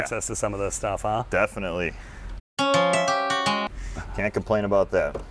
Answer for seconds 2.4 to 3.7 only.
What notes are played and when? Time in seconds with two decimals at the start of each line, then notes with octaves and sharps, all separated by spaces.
2.59 C#4
2.74 F3
2.93 E5
3.08 G4
3.30 F#4
3.46 G#3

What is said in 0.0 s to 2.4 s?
access to some of this stuff, huh? Definitely.